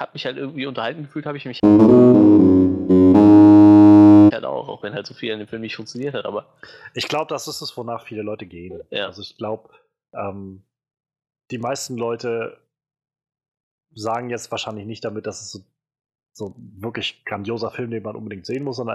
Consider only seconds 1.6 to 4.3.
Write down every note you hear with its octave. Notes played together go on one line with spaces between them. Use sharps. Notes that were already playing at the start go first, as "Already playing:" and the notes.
G#2
A2
B2
G#2
F#2
F#2
G#2